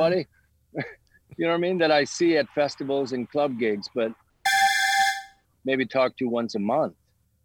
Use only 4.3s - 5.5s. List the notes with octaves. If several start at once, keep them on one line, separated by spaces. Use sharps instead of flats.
G5 G#6 A6 C7